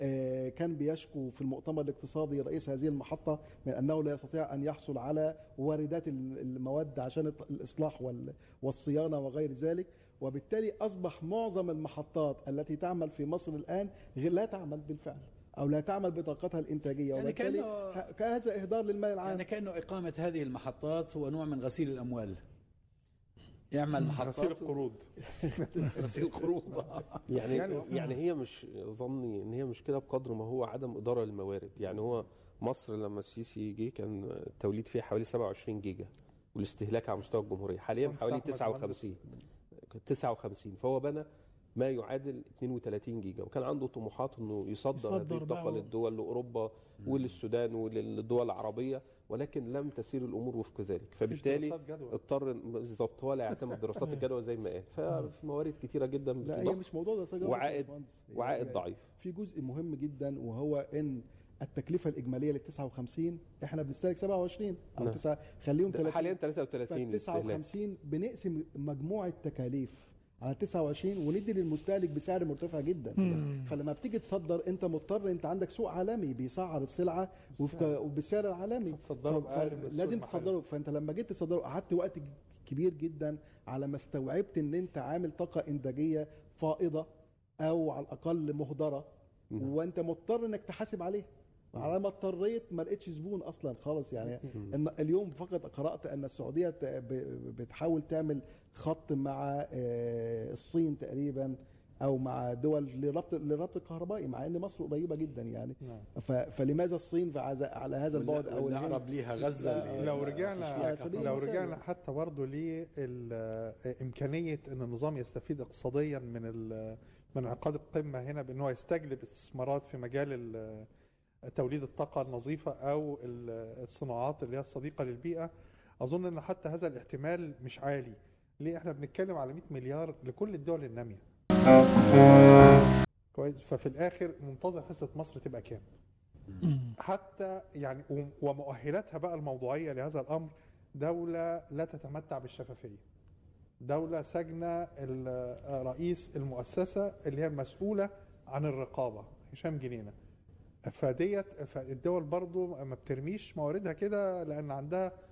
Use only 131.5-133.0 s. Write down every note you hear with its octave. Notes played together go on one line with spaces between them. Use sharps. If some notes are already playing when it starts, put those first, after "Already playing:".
Already playing: G#2 F#3 D#4
C3 C4
G#2
C#3
D#4
C2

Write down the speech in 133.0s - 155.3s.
كويس؟ ففي الآخر منتظر حصة مصر تبقى كام؟ حتى يعني ومؤهلاتها بقى الموضوعية لهذا الأمر دولة لا تتمتع بالشفافية. دولة سجنه رئيس المؤسسة اللي هي المسؤولة عن الرقابة هشام جنينة. فديت فالدول برضو ما بترميش مواردها كده لأن عندها